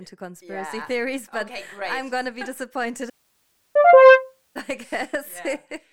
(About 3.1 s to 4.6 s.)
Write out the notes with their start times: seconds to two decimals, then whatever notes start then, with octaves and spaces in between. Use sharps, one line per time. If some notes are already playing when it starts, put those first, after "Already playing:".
3.75 D5
3.84 F5
3.93 C5